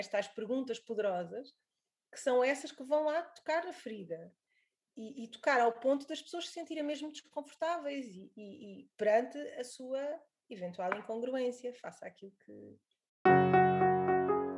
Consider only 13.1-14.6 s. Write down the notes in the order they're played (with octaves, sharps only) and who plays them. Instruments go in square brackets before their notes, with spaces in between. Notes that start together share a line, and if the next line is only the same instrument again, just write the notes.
[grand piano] F#2 C#3 F#3 F#4
F#4
F#4
F#4
G#4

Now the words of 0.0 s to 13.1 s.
Estas perguntas poderosas, que são essas que vão lá tocar a ferida. E, e tocar ao ponto das pessoas se sentirem mesmo desconfortáveis e, e, e perante a sua eventual incongruência, face àquilo que,